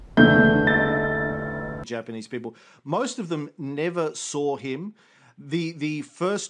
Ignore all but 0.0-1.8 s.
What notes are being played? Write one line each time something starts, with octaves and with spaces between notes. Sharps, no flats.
E2 D3 A3 G6
A6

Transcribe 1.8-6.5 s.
Japanese people. Most of them never saw him." The the first